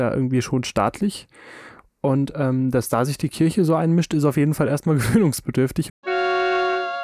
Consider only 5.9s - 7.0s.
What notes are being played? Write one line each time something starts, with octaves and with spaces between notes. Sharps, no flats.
F#4 C#5 F5